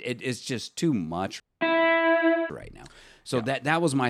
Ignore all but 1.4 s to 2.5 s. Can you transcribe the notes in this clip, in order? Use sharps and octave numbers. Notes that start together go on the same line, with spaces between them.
E4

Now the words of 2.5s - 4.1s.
right now. So that that was my